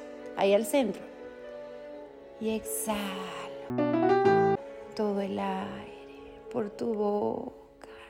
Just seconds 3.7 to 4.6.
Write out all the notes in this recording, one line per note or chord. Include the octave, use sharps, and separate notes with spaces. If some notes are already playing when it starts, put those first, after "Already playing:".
Already playing: B2
D4
E4
F#4
G4
A2 E3 G4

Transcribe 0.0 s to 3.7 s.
ahí al centro. Y exhalo